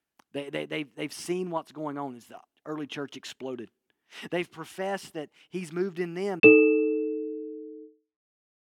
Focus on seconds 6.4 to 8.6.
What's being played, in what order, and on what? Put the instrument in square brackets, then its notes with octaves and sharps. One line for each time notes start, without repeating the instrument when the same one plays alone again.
[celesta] D#4 A4 E7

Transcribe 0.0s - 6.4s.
They, they, they've, they've seen what's going on as the early church exploded. They've professed that He's moved in them.